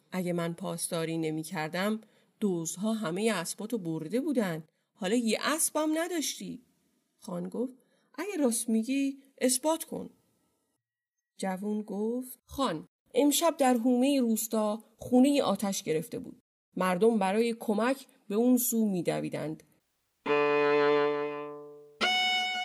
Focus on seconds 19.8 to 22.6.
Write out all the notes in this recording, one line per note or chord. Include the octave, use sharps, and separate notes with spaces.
D3
F#5